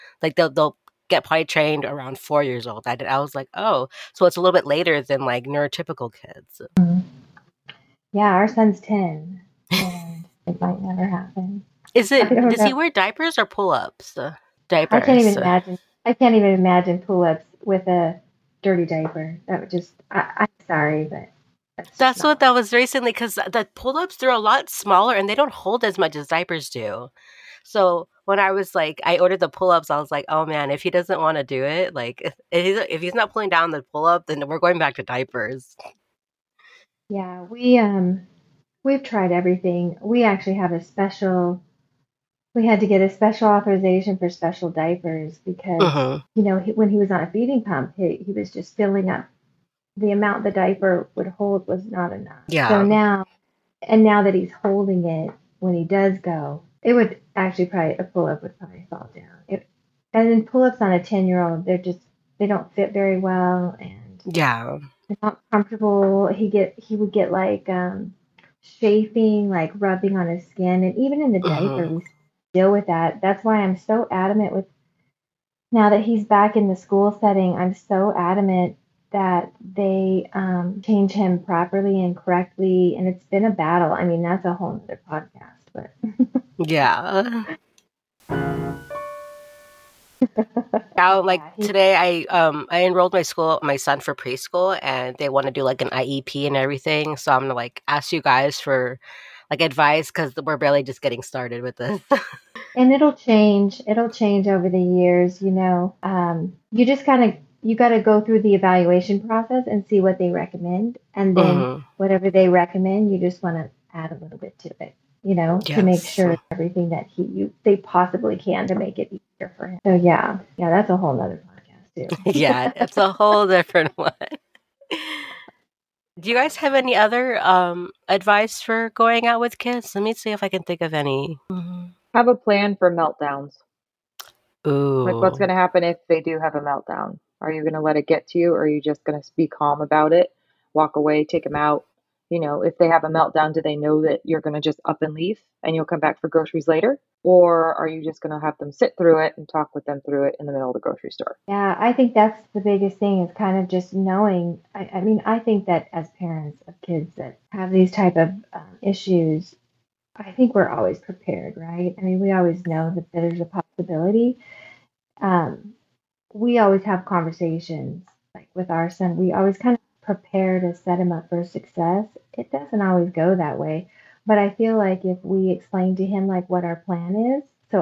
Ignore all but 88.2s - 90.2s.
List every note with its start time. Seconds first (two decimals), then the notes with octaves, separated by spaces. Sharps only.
88.29 A1 D#2 C#3 F4 F#6
88.90 D5 C#6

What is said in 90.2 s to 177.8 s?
Now, like today, I um I enrolled my school my son for preschool, and they want to do like an IEP and everything. So I'm gonna like ask you guys for like advice because we're barely just getting started with this. and it'll change it'll change over the years you know um, you just kind of you got to go through the evaluation process and see what they recommend and then Mhm. whatever they recommend you just want to add a little bit to it you know to make sure everything that he you they possibly can to make it easier for him so yeah yeah that's a whole nother podcast too yeah, it's a whole different one. Do you guys have any other um advice for going out with kids? Let me see if I can think of any. Have a plan for meltdowns. Ooh. Like, what's going to happen if they do have a meltdown? Are you going to let it get to you, or are you just going to be calm about it, walk away, take them out, You know, if they have a meltdown, do they know that you're going to just up and leave and you'll come back for groceries later? Or are you just going to have them sit through it and talk with them through it in the middle of the grocery store? Yeah, I think that's the biggest thing is kind of just knowing. I, I mean, I think that as parents of kids that have these type of um, issues, I think we're always prepared, right? I mean, we always know that there's a possibility. Um, we always have conversations like with our son. We always kind of prepare to set him up for success. It doesn't always go that way, but I feel like if we explain to him like what our plan is, so